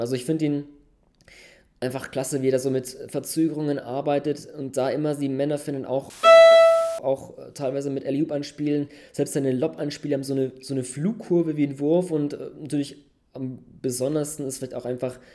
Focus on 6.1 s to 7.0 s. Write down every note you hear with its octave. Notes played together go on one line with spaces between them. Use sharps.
E5